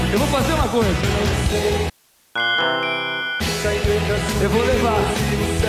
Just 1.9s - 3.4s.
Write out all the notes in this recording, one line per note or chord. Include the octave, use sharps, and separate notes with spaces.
A#2 F#6 C7 G7
C3 E3
D7